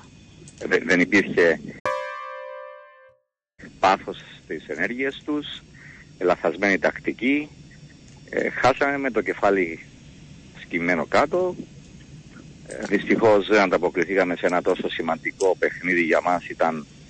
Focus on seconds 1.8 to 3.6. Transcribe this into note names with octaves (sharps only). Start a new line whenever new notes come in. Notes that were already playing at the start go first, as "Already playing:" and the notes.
C5 D5 B5 C#6 D6 G#6